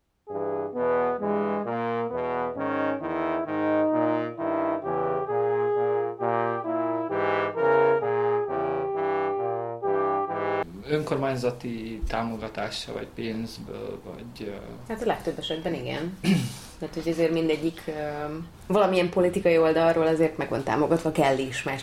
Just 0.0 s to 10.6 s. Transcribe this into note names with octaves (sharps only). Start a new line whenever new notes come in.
G2 E3 G#4
E2 B2 B3
G2 E3 G#3
A#2 A#3
E2 B2 B3
G#2 D#3 C#4
E2 D#3 E4
G#2 D#3 D#4
A#2
G2 D#3 E4
E2 C#3 E3 G4
A#2 G#4
A#2
A#2 G4
A#2 E4
G#2 E3 G4
E2 C#3 E3 A#4
A#2 G#4
E2 C#3 E3 G4
G2 E3
A#2
G2 E3 G4
G#2 E3 G4